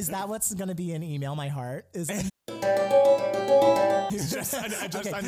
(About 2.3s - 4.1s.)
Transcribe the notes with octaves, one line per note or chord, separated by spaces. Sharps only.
E4
G3
G4
C#4
E4
G3
G4
C#4
E4
G3
G4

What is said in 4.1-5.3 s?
just a, just Okay.